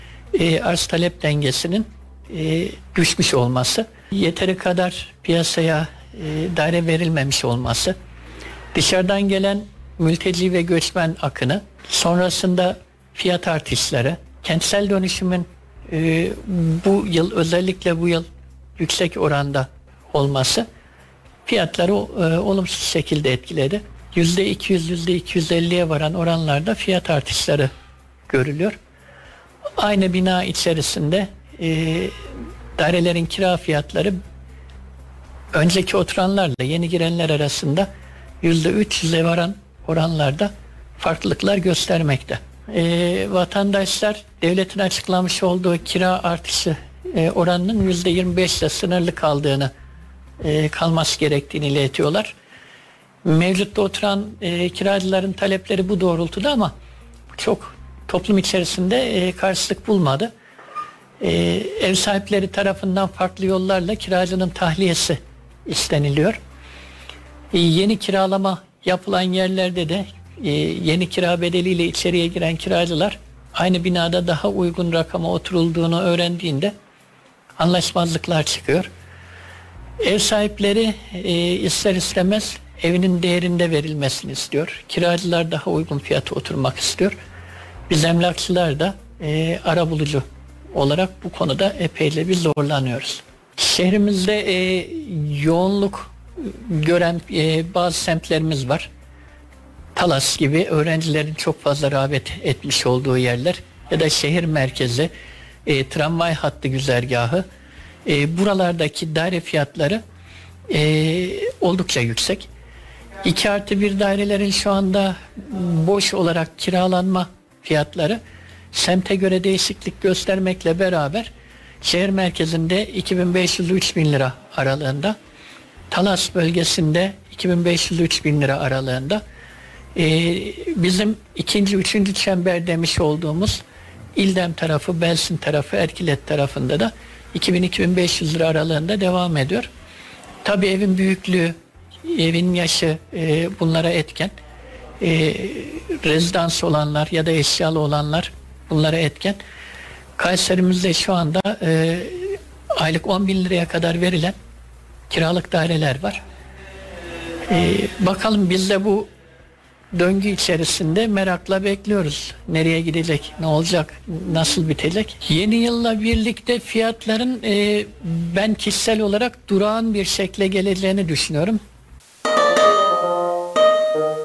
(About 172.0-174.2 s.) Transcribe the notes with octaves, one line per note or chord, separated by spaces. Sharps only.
D#5
F3 D5
F3
D#5
G#3
G3
F3
F3
D#5
D#3